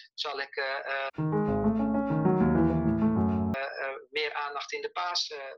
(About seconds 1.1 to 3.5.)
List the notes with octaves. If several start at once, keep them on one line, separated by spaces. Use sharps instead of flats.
D#3
G#3
G#1
A3
C#4
C#4
D#3
F#3
D#2
E3
E3
A2
A3
F#2